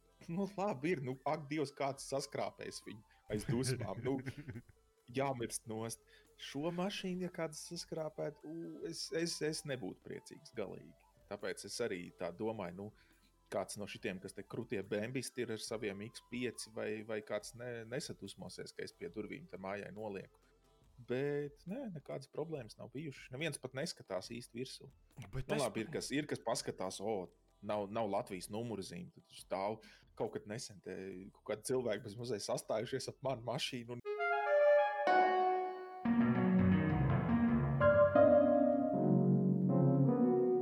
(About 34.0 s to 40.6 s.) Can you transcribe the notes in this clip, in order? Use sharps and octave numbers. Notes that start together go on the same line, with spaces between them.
G#4
F5
G#5
D5
D5
G#5
F#4
A#3
B2
F#3
F#2
D#3
C2
E2
A#3
C#2
F2 G#2 D5 C6 F6 G#6
B3 C#4 D4 D5 D#5 F5
C#3 F#3 G#3 A#3 D#4
C#3 F3 C4
A#3 B3
F#4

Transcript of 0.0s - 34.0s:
nu, labi, ir, nu, ak, Dievs, kāds saskrāpējis viņu aiz dusmām. Nu, jāmirst nost. Šo mašīnu, ja kāds saskrāpētu, es, es, es nebūtu priecīgs galīgi. Tāpēc es arī tā domāju, nu, kāds no šitiem, kas te krūtie bēnbisti ir ar saviem X5, vai, vai kāds ne, nesadusmosies, ka es pie durvīm tam mājai nolieku. Bet nē, nekādas problēmas nav bijušas. Neviens pat neskatās īsti virsū. Bet Nu, es- labi, ir, kas, ir kas paskatās, o, nav, nav Latvijas numuru zīme. Tad tur stāv kaut kad nesen te kaut kādi cilvēki bez muzeja sastājušies ap manu mašīnu.